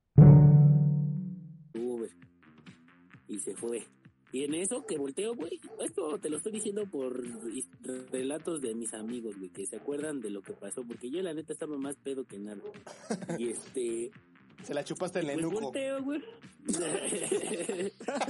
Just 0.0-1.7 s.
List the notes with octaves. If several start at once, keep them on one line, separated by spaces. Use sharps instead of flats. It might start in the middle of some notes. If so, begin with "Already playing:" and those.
D3 E3 F#3